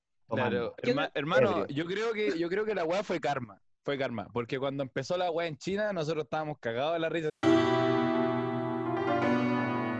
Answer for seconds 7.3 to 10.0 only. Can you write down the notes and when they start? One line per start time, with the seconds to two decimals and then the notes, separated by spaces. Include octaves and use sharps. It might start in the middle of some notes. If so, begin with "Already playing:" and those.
7.43 B2 E4 G4
7.61 B2
7.79 B2
7.97 B2
8.15 B2
8.33 B2
8.51 B2
8.68 B2
8.86 B2 F4
8.97 G4
9.04 B2 D4 F4
9.22 B2 B3 D4
9.40 B2
9.58 A2
9.75 A2